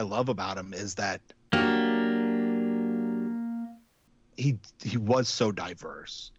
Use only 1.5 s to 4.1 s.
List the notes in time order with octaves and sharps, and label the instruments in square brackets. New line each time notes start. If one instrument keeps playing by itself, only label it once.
[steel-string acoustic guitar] F#3 D4 G4 [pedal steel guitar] A#3